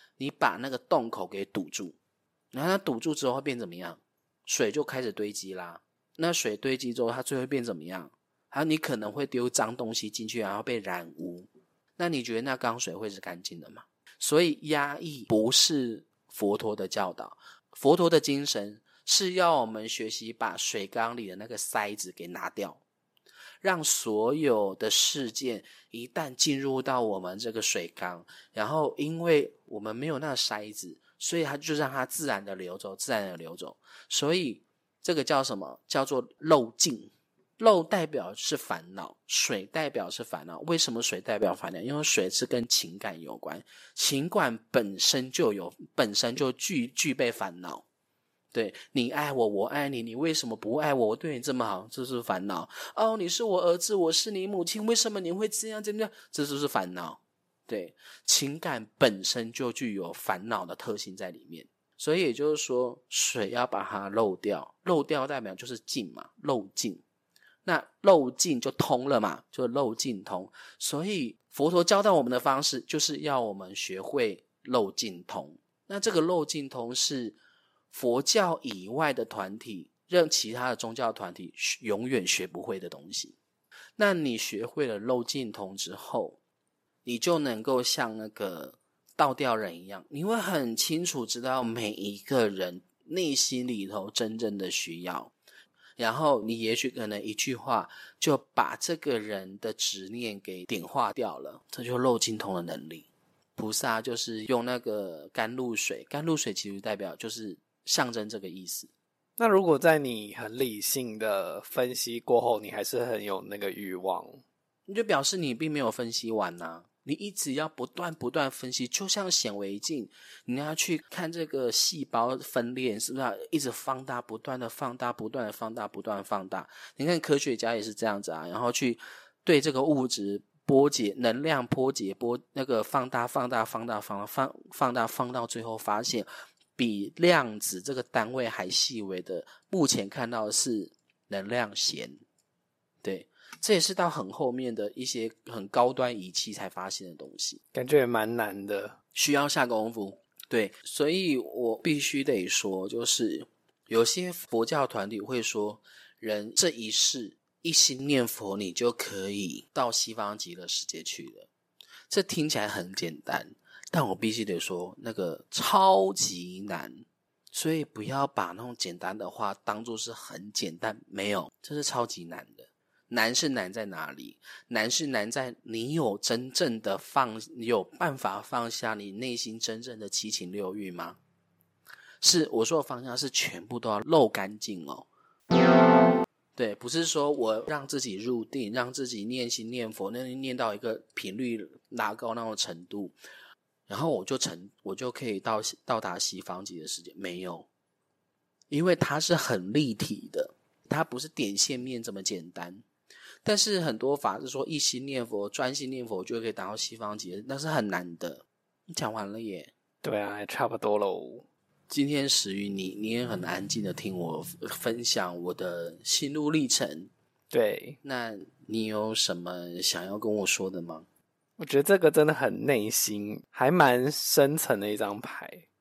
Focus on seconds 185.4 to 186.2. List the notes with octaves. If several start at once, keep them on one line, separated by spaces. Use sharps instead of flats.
C3 F3 A3 B3